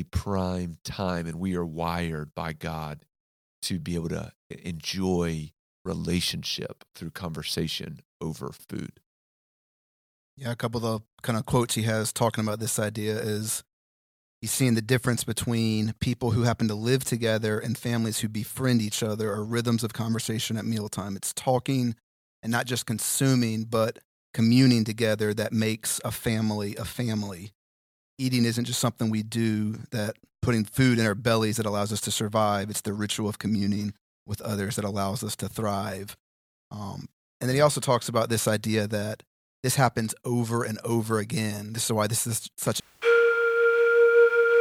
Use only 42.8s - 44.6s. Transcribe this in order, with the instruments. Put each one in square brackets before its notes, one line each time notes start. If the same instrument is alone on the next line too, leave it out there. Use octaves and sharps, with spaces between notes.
[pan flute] A#4